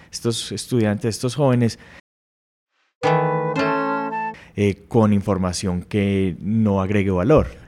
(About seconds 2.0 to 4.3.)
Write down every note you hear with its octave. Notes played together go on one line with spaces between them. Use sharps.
D#3 E3 A3 B4
A3 C#4 C5 A5 C6
A5